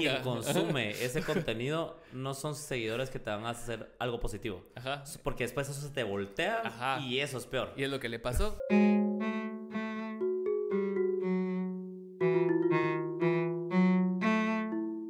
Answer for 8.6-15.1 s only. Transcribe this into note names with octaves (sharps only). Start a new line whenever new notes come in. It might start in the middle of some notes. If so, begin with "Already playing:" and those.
Already playing: C5 C#5
G#3 F#4
A3
A3
F#4
G#4
G3 G4
F#4
F#3
E3 F#4
F4
E4
F4
D#3
E3 F4
F#3
A3
E4